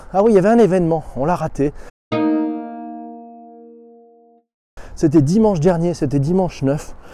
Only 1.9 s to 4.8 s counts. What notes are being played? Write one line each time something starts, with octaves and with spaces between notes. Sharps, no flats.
A#3 D#4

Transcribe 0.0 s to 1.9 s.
Ah oui, il y avait un événement, on l'a raté.